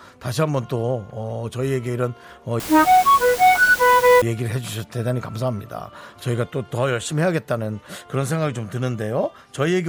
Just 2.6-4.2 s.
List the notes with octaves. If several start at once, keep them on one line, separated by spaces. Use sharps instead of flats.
D#4
F#5
C#6
B4
F#5
F#6
B4
B4